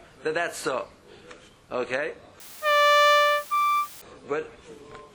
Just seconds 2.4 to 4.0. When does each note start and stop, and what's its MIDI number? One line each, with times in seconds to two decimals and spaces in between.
2.64 3.39 74
3.52 3.82 86